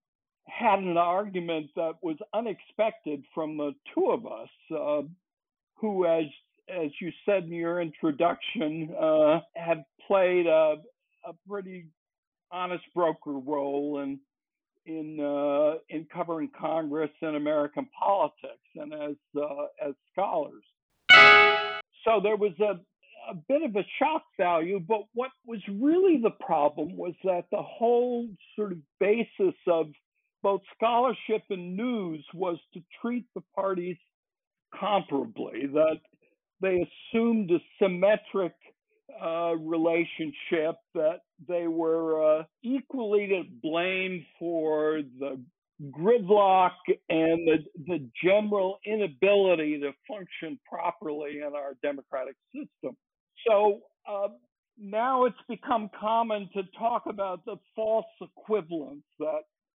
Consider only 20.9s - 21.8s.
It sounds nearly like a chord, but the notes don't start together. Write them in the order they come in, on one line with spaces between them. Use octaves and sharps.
F#5 E5 G#4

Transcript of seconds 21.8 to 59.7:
So there was a a bit of a shock value, but what was really the problem was that the whole sort of basis of both scholarship and news was to treat the parties comparably, that they assumed a symmetric uh, relationship, that they were uh, equally to blame for the gridlock and the, the general inability to function properly in our democratic system. So uh, now it's become common to talk about the false equivalence that